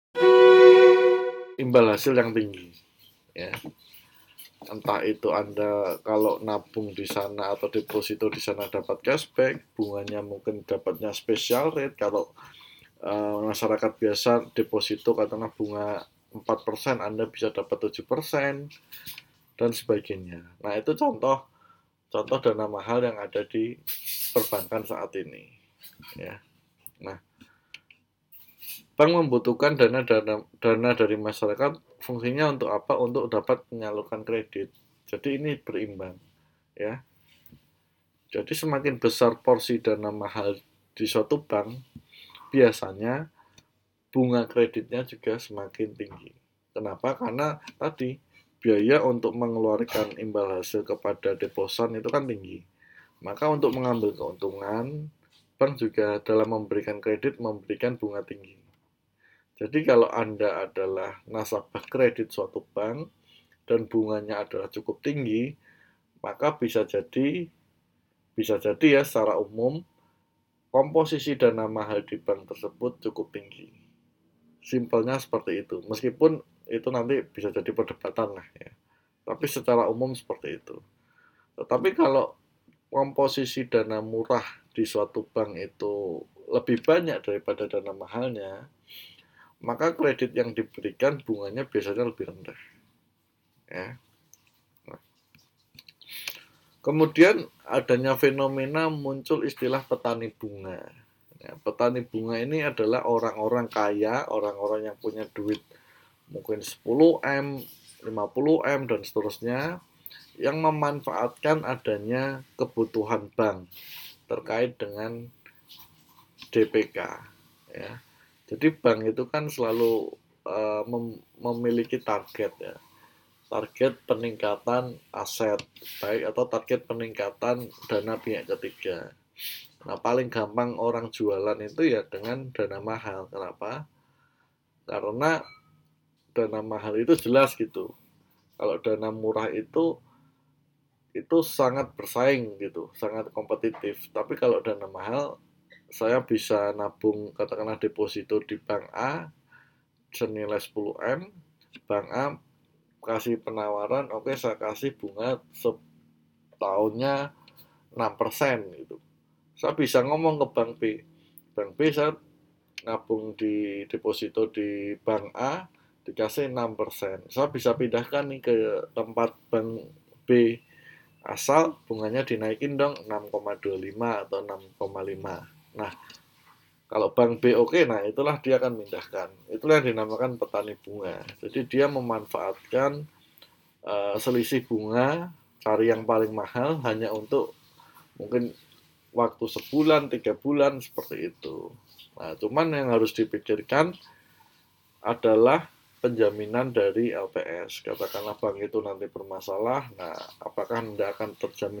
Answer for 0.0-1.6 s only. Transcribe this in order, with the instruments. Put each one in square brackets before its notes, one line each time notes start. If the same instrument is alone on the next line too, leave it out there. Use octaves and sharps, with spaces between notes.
[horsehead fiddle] F#4 B4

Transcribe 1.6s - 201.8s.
imbal hasil yang tinggi ya entah itu Anda kalau nabung di sana atau deposito di sana dapat cashback bunganya mungkin dapatnya special rate kalau uh, masyarakat biasa deposito katakanlah bunga 4% Anda bisa dapat 7% dan sebagainya nah itu contoh contoh dana mahal yang ada di perbankan saat ini. Ya. Nah, bank membutuhkan dana dana dana dari masyarakat fungsinya untuk apa? Untuk dapat menyalurkan kredit. Jadi ini berimbang, ya. Jadi semakin besar porsi dana mahal di suatu bank, biasanya bunga kreditnya juga semakin tinggi. Kenapa? Karena tadi biaya untuk mengeluarkan imbal hasil kepada deposan itu kan tinggi. Maka untuk mengambil keuntungan, bank juga dalam memberikan kredit memberikan bunga tinggi. Jadi kalau Anda adalah nasabah kredit suatu bank dan bunganya adalah cukup tinggi, maka bisa jadi bisa jadi ya secara umum komposisi dana mahal di bank tersebut cukup tinggi. Simpelnya seperti itu. Meskipun itu nanti bisa jadi perdebatan lah ya. Tapi secara umum seperti itu. Tetapi kalau komposisi dana murah di suatu bank itu lebih banyak daripada dana mahalnya, maka kredit yang diberikan bunganya biasanya lebih rendah. Ya. Nah. Kemudian adanya fenomena muncul istilah petani bunga. Ya, petani bunga ini adalah orang-orang kaya, orang-orang yang punya duit mungkin 10M, 50M dan seterusnya yang memanfaatkan adanya kebutuhan bank terkait dengan DPK ya. Jadi bank itu kan selalu uh, mem memiliki target ya. Target peningkatan aset baik atau target peningkatan dana pihak ketiga. Nah, paling gampang orang jualan itu ya dengan dana mahal. Kenapa? Karena dana mahal itu jelas gitu. Kalau dana murah itu itu sangat bersaing gitu, sangat kompetitif. Tapi kalau dana mahal, saya bisa nabung katakanlah deposito di bank A senilai 10M, bank A kasih penawaran, oke okay, saya kasih bunga setahunnya 6% gitu. Saya bisa ngomong ke bank B, bank B saya nabung di deposito di bank A dikasih 6%. Saya bisa pindahkan nih ke tempat bank B asal bunganya dinaikin dong 6,25 atau 6,5. Nah, kalau bank B oke, okay, nah itulah dia akan pindahkan. Itulah yang dinamakan petani bunga. Jadi dia memanfaatkan uh, selisih bunga, cari yang paling mahal hanya untuk mungkin waktu sebulan, tiga bulan seperti itu. Nah, cuman yang harus dipikirkan adalah penjaminan dari LPS. Katakanlah bank itu nanti bermasalah, nah apakah Anda akan terjamin